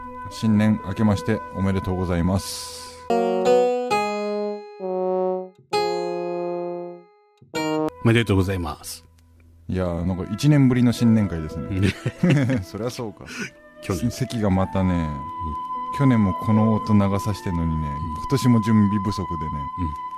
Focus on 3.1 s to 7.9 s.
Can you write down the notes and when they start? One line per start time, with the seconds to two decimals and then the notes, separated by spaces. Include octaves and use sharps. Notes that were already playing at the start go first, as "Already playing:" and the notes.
Already playing: F#3 A#3
3.45 B3
3.91 G#3 G#4
4.82 F#3
5.73 F3 G#4
7.55 D#3 A#4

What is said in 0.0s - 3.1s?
新年明けましておめでとうございます。